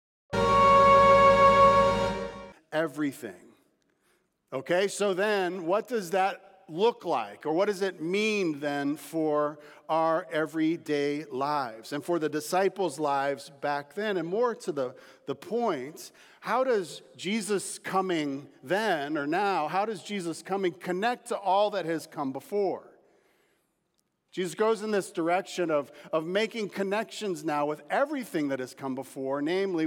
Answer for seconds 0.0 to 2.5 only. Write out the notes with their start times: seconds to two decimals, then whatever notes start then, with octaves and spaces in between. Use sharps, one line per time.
0.33 A1 G3 A#4 C#5